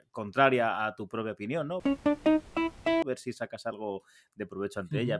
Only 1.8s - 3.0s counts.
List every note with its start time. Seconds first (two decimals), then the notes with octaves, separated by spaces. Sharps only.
1.85 C#4 C#5
2.06 D4 D5
2.26 D#4 D#5
2.57 E4 E5
2.86 E4 E5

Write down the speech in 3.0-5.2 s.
Ver si sacas algo de provecho ante ella.